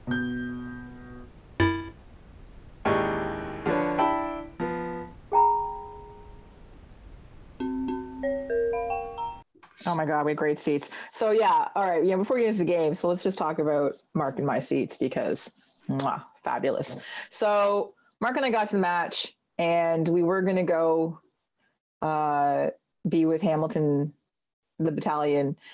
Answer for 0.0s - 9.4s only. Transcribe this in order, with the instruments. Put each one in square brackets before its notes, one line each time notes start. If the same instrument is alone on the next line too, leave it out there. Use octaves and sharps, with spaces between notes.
[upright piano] B2 G6
[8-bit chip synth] F#2 E4 A6
[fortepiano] A1 D#2 G#3 G4 D5 C#6
D3 F3 D4 B4 C#5
D4 E4 G5 A5 B5
F3 B3
[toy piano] G#4 G5 A#5 B5
[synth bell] C4
C4
C#5
A#4
F5
G5
A#5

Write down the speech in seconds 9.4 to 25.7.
Oh my god, we had great seats. So yeah, all right. Yeah, before we get into the game, so let's just talk about Mark and my seats because mwah, fabulous. So Mark and I got to the match, and we were gonna go uh, be with Hamilton, the battalion,